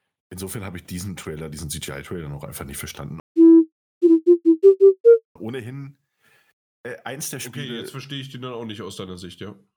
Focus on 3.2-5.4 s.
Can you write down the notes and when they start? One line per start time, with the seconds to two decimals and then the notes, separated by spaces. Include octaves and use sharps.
3.37 E4
4.02 F4
4.08 E4
4.27 F4
4.45 E4
4.63 G4
4.81 G4
5.05 A#4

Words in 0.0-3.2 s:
Insofern habe ich diesen Trailer, diesen CGI-Trailer noch einfach nicht verstanden.